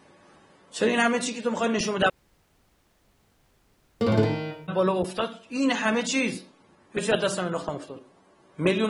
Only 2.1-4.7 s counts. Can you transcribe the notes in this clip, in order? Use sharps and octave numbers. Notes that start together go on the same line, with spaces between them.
A#3
A2
F3
D3
D#3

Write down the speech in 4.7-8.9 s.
بالا افتاد. این همه چیز. هیچ از دستم انداختم افتاد؟ میلیون